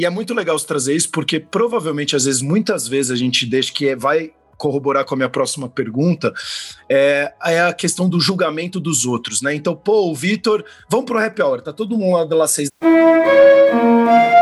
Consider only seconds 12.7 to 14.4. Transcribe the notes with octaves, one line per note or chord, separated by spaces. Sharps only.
E4
C#5
A#3
F5